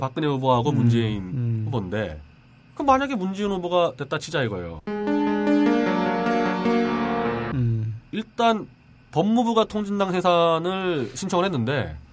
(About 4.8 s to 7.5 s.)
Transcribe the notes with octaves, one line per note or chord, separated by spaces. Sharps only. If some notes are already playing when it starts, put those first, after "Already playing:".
G#3
D4
G#3
D4
A#3
F#3
F#3
A#3
F#3
A#3
D2
D2
A#2